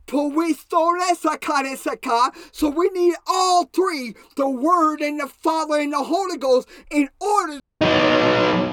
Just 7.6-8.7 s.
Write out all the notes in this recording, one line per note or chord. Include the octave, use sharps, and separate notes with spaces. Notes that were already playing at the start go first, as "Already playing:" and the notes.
F#3 D#4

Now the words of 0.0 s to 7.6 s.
So we need all three the Word and the Father and the Holy Ghost in order